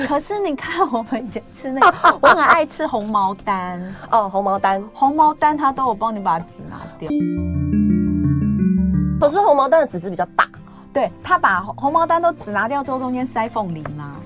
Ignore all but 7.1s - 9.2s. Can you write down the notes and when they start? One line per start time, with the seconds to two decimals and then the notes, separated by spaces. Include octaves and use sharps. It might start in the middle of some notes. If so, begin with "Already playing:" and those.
Already playing: D4
7.20 F3
7.37 E2
7.54 C#3
7.73 G#3
7.90 F3
8.07 E2
8.24 C#3
8.42 G#3
8.59 F#3
8.77 D2
8.94 D3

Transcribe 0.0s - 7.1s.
可是你看我们以前吃那个， 我很爱吃红毛丹哦，红毛丹，红毛丹它都有帮你把籽拿掉。